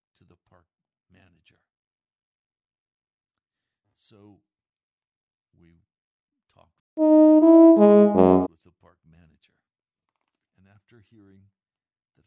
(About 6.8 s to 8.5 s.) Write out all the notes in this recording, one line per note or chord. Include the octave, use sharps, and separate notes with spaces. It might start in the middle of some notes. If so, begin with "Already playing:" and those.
D#4
E4
G#3
F#2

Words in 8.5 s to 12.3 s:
with the park manager. And after hearing that